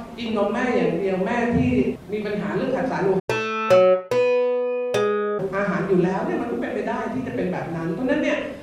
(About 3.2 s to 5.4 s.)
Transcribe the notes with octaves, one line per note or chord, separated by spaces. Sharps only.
A3
F#3
B3
G#3